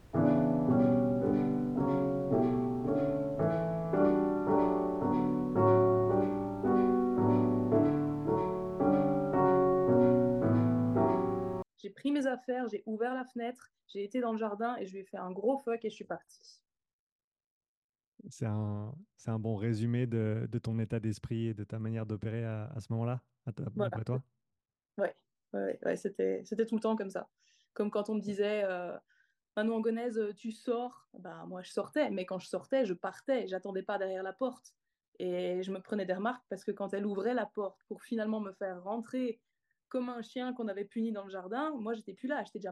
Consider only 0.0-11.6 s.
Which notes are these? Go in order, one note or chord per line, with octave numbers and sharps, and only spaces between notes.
C#3 E3 B3 D4
B2 G3 C#4 G4
D3 G3 B3
C#3 F#3 C#4
B2 A3 E4 G4
D3 A3 C#4
E3 A3 E4
G3 D4 F#4
F#3 A3 D4 G4
D3 F#3 B3
A2 F#3 C#4 F#4
G3 D4 G4
G3 B3 F#4
A2 F#3 B3 D4 G4
D3 A3 E4
F#3 A3 E4
D3 G3 C#4 G4
C#3 F#3 C#4 F#4
B2 F#3 C#4 F#4
A2 E3 B3 E4
F#3 C#4 E4 G4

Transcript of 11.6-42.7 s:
J'ai pris mes affaires, j'ai ouvert la fenêtre, j'ai été dans le jardin et je lui ai fait un gros fuck et je suis partie. C'est un, c'est un bon résumé de, de ton état d'esprit et de ta manière d'opérer à, à ce moment-là, à ta- Voilà. d'après toi? Ouais, ouais, ouais, c'était tout le temps comme ça. Comme quand on me disait, euh, Manon Angonaise, euh, tu sors? Bah, moi, je sortais, mais quand je sortais, je partais. J'attendais pas derrière la porte. Et je me prenais des remarques parce que quand elle ouvrait la porte pour finalement me faire rentrer comme un chien qu'on avait puni dans le jardin, moi, j'étais plus là, j'étais déjà